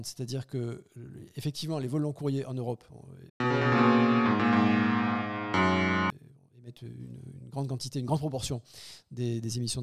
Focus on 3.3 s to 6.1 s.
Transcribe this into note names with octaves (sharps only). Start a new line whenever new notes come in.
B2
C#3
B2
A#2
B2
A#2
G#2
A#2
G#2
F#2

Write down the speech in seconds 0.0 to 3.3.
C'est-à-dire que, effectivement, les vols long courriers en Europe